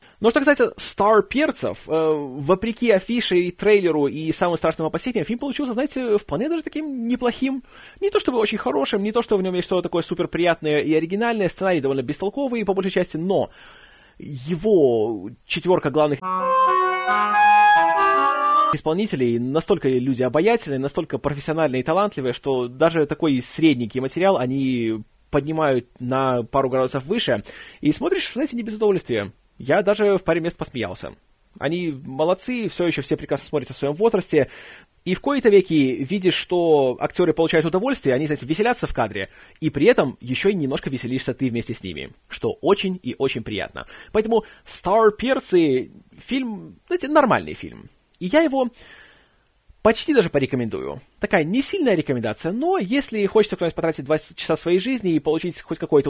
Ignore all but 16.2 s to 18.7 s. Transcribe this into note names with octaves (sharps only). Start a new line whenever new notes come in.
F#3
C5
F#4
F#5
G#3
G#5
E4
G4
C#4
D5
D#4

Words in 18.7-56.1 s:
исполнителей настолько люди обаятельные, настолько профессиональные и талантливые, что даже такой средненький материал они поднимают на пару градусов выше, и смотришь, знаете, не без удовольствия. Я даже в паре мест посмеялся. Они молодцы, все еще все прекрасно смотрятся в своем возрасте. И в кои-то веки видишь, что актеры получают удовольствие, они, знаете, веселятся в кадре, и при этом еще и немножко веселишься ты вместе с ними, что очень и очень приятно. Поэтому Star Перцы фильм, знаете, нормальный фильм. И я его почти даже порекомендую. Такая не сильная рекомендация, но если хочется кто-нибудь потратить 20 часа своей жизни и получить хоть какое-то